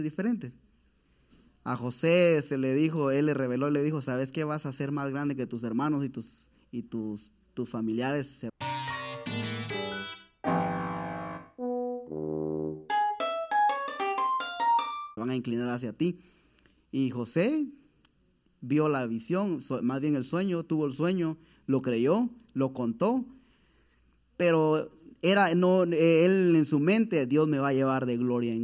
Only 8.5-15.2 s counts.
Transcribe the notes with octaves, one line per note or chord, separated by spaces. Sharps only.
C3 D4 A#5
A#4 D5 C#6 A#6
A2 G#3 A#3 D4 F#5
E3
G2 G3 E4 G#4 B6
F#6
G#1 F2 B3 D#4 G4
B3
D#2
G#4
E5
G#5
C#5
D5
G4
C6
F5
A#5
D6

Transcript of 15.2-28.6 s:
van a inclinar hacia ti. Y José vio la visión, más bien el sueño, tuvo el sueño, lo creyó, lo contó, pero era no él en su mente Dios me va a llevar de gloria en